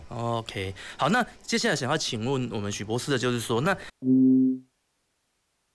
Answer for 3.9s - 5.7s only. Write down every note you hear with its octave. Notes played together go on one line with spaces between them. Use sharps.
C3